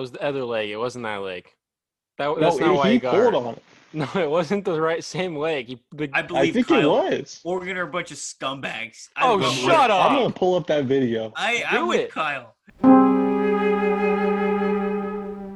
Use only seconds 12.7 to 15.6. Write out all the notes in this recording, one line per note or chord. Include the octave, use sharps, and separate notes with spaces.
G3 C4 G#4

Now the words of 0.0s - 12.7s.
was the other leg. It wasn't that leg. That, No, that's not why he he got pulled hurt. on it. No, it wasn't the right same leg. He, the, I I think Kyle. it was. Oregon are a bunch of scumbags. I Oh, shut up. I'm gonna pull up that video. I I'm Do with it. Kyle.